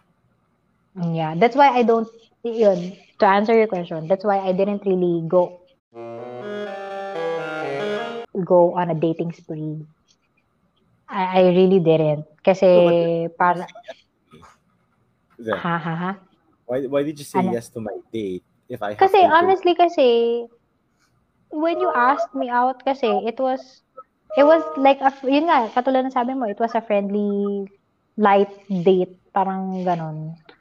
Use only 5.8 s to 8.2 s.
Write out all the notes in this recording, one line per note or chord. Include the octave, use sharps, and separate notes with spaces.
A#2
B2
G#3
G3
G3
E3
D#3
C#3
G#3
A#3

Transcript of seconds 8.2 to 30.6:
go on a dating spree. I, I really didn't. Kasi para Then, ha ha ha. why why did you say Ano? yes to my date if I Kasi to go- honestly kasi when you asked me out kasi it was it was like a yun nga katulad ng sabi mo it was a friendly light date parang ganon.